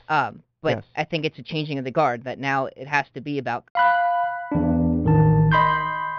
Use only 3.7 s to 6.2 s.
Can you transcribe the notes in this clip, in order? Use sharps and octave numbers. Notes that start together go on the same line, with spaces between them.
F5 B5 F#6
E2 D4
A1 D#3 A5
D#5 B5 C6 G6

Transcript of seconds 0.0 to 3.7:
Um, but Yes. I think it's a changing of the guard that now it has to be about